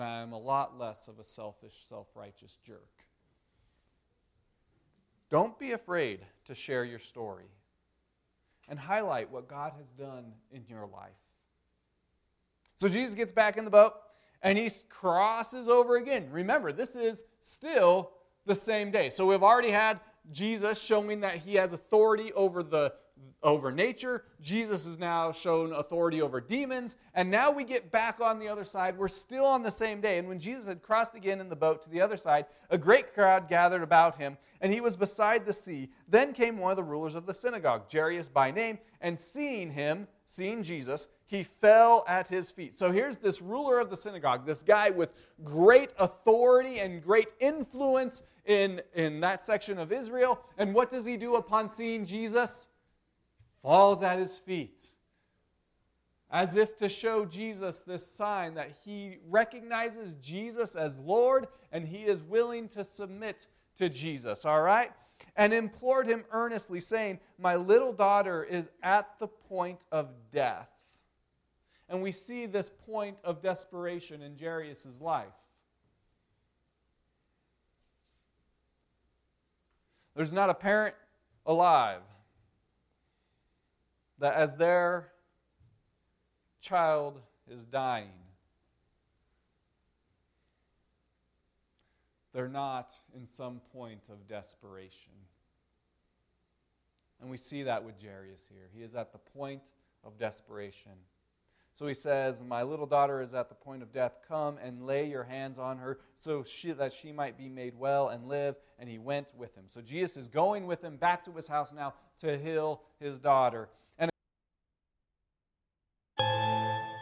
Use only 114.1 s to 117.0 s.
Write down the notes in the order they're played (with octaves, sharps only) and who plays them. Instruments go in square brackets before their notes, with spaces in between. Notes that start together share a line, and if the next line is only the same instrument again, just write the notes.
[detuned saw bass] A2 [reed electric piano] C5 [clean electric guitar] G#5 [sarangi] A5